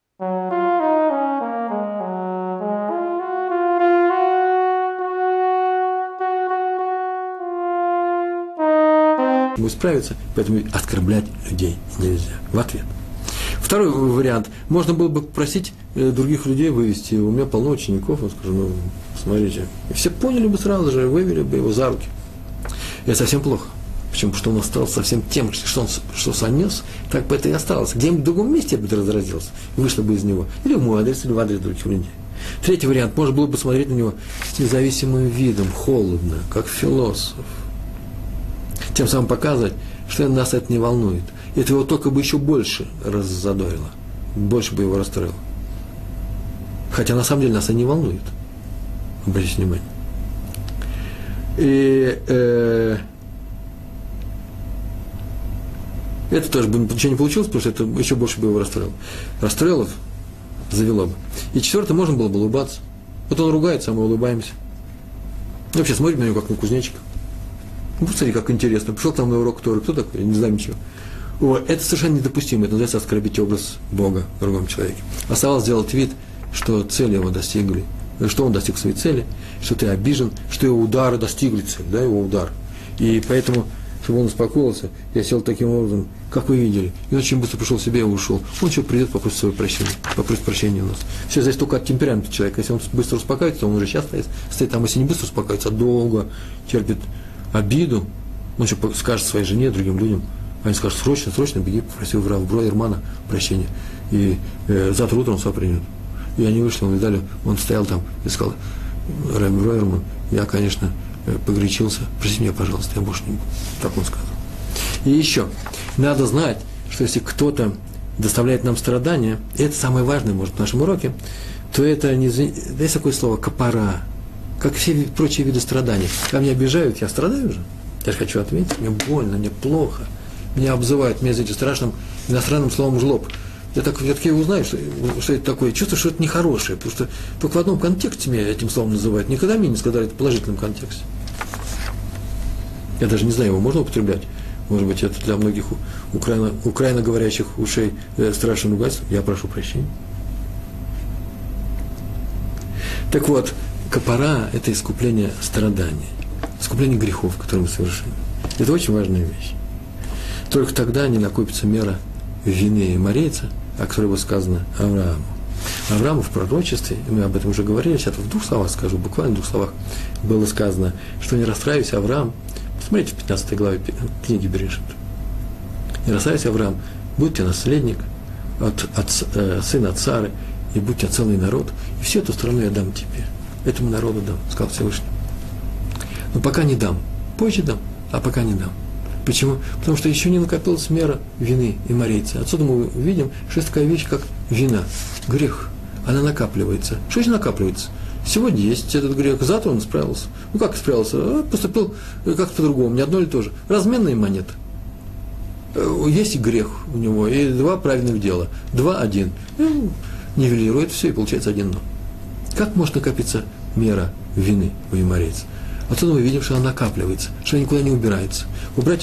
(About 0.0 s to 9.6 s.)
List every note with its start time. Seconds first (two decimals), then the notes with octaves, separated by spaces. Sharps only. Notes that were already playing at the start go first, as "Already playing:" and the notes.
0.20 F#3
0.51 F4
0.80 D#4
1.10 C#4
1.41 A#3
1.70 G#3
2.00 F#3
2.60 G#3
2.90 F4
3.20 F#4
3.50 F4
3.80 F4
4.10 F#4
5.00 F#4
6.19 F#4
6.49 F#4
6.79 F#4
7.39 F4
8.59 D#4
9.18 C4